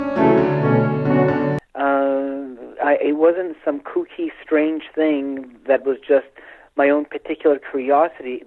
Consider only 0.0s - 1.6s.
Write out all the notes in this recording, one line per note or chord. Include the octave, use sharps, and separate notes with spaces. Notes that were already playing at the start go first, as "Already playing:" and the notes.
Already playing: C#4 D4
C#3 E3 F#3 A3
D3
B2 A3 C#4
B2 D3 F#3 C#4 F#4
D3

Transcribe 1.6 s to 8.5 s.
Uh, I, it wasn't some kooky, strange thing that was just my own particular curiosity.